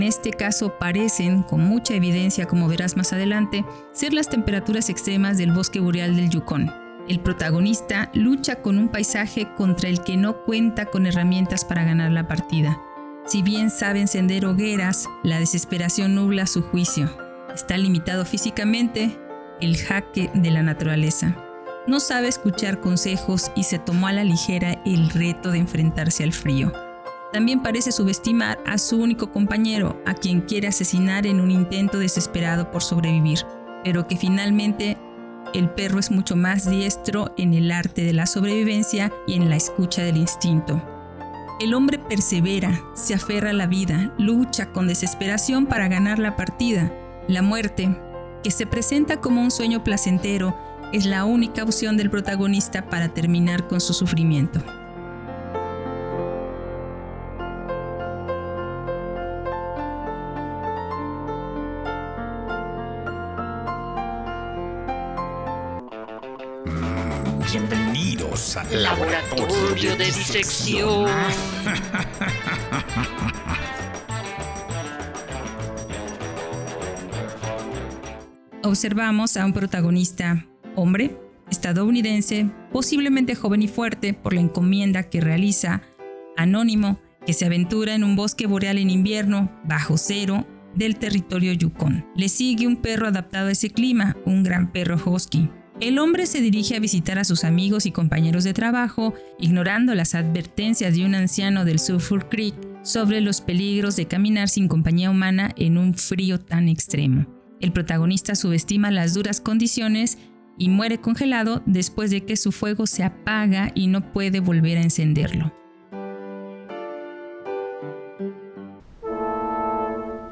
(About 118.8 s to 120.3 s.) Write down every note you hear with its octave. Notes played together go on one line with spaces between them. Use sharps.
A#2 A3 E4 A4